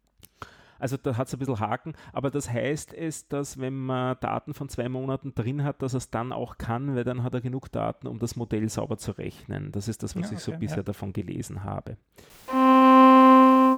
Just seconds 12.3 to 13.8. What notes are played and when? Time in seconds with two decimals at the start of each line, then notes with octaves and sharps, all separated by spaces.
12.53 C4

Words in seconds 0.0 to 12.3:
Also da hat es ein bisschen Haken, aber das heißt es, dass wenn man Daten von zwei Monaten drin hat, dass er es dann auch kann, weil dann hat er genug Daten, um das Modell sauber zu rechnen. Das ist das, was ja, okay, ich so bisher ja. davon gelesen habe.